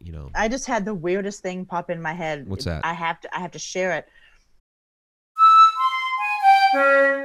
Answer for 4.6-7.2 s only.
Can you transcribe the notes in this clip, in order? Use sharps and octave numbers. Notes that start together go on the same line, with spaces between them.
E6
C6
G#5
G5
C#4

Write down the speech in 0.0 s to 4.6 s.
You know, I just had the weirdest thing pop in my head. What's that? I have to I have to share it.